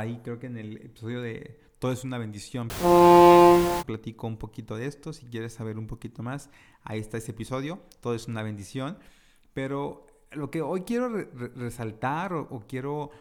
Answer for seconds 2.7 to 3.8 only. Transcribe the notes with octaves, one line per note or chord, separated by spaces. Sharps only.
F3